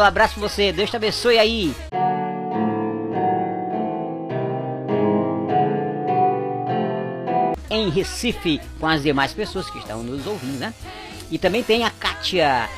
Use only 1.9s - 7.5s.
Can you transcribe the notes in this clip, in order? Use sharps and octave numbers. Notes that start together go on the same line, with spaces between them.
D3 F#3 A#3 D4
A2 F3 A#3
G2 D#3 F#3
E3 A3 C4
C3 D#3 G3
G#2 E3 G#3 C4
D3 F3 G#3 B3
B2 G3 B3
C3 F3 A3
E3 G3 B3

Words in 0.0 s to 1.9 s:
Um abraço pra você. Deus te abençoe aí